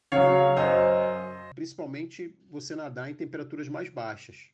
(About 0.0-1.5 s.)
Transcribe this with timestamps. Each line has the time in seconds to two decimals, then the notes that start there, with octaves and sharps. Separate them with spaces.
0.12 C#3 F#3 C#5 F5
0.57 F#2 C5 D#5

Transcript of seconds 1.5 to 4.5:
Principalmente você nadar em temperaturas mais baixas.